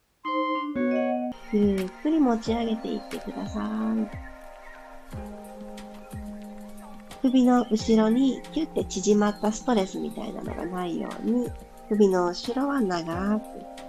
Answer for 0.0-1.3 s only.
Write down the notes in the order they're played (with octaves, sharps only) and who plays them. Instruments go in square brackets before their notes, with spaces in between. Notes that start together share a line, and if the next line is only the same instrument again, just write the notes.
[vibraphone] D#4 C5 [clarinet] C6
[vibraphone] D4
[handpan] B3 [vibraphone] F#4 [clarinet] C#5
[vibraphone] D#5 F#5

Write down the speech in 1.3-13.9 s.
ゆっくり持ち上げていってください。首の後ろにキュッて縮まったストレスみたいなのがないように、首の後ろは長く、